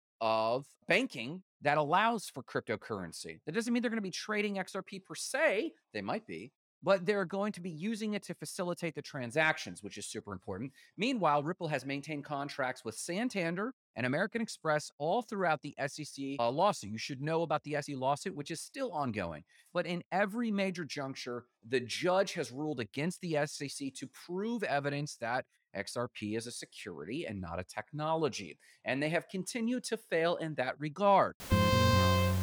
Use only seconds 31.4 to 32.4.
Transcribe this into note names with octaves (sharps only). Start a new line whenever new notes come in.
F2 G#2 C5
F#2 A#2
F#2